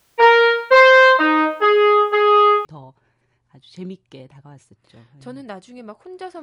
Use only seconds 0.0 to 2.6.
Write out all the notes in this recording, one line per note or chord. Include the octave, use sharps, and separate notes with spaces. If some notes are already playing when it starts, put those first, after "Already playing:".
A#4
C5
D#4
G#4
G#4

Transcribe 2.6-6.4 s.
더 아주 재밌게 다가왔었죠. 예. 저는 나중에 막 혼자서